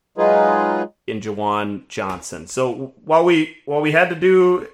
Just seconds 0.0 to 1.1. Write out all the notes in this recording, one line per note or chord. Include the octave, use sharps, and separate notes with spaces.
F#3 G#3 D#4 F4 G#4 B4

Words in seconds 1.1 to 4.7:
in Juwan Johnson. So while we while we had to do